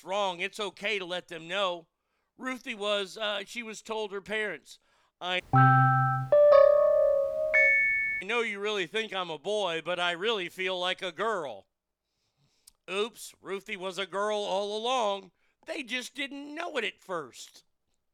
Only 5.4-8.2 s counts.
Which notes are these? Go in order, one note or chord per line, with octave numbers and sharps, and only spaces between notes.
C3 G5 E6 G6
D5
C#5 D#5
A6 C#7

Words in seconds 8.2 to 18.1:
know you really think I'm a boy, but I really feel like a girl. Oops, Ruthie was a girl all along. They just didn't know it at first.